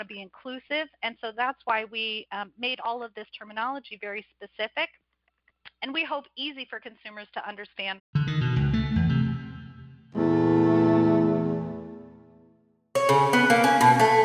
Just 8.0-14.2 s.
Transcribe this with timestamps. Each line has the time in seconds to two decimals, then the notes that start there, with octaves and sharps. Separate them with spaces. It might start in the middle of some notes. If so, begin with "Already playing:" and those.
8.15 D3
8.27 D#3
8.41 B2
8.56 C#2
8.73 A3
8.96 E2
9.09 C3
10.15 E2 A#2 A3
12.95 C#5
13.09 C#3
13.33 B3
13.50 A#3
13.64 C#4
13.81 B2
14.00 A3